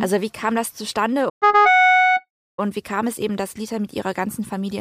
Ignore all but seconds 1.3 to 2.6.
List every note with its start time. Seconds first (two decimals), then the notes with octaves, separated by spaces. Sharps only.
1.43 G#4
1.54 G#4
1.65 F#5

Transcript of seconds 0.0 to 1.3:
Also wie kam das zustande